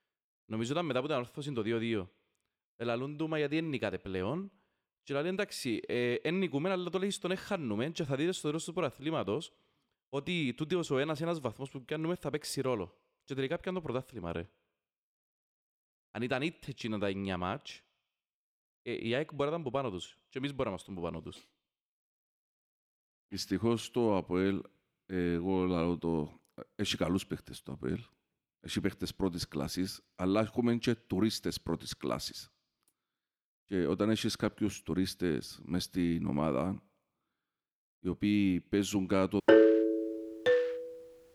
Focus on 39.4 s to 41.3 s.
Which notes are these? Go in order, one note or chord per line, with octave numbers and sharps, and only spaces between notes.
E4 G#4 A4 C#5
B4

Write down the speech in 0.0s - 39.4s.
νομίζω ήταν μετά από την ανόρθωση το 2-2. Ελαλούν του, μα γιατί δεν νικάτε πλέον. Και λέει εντάξει, ε, εν νικούμε, αλλά το λέει στον χάνουμε και θα δείτε στο τέλος του πρωταθλήματος ότι τούτος ο ένας ένας βαθμός που πιάνουμε θα παίξει ρόλο. Και τελικά πιάνει το πρωτάθλημα, ρε. Αν ήταν είτε εκείνα τα 9 μάτς, ε, η ΑΕΚ μπορεί να ήταν από πάνω τους και εμείς μπορούμε να είμαστε από πάνω τους. Δυστυχώς το ΑΠΟΕΛ, ε, εγώ λέω το, έχει καλούς παίχτες το ΑΠΟΕΛ. Έχει παίχτες πρώτης κλάσης, αλλά έχουμε και τουρίστες πρώτης κλάσης. Και όταν έχεις κάποιους τουρίστες μες στην ομάδα, οι οποίοι παίζουν κάτω